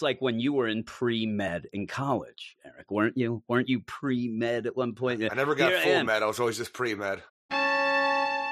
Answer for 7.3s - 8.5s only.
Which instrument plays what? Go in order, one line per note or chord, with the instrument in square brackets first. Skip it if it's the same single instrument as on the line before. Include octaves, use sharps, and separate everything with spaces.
[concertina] C#4 [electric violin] A5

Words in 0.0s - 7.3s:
like when you were in pre med in college, Eric, weren't you? Weren't you pre med at one point? I never got Here full am. med. I was always just pre med.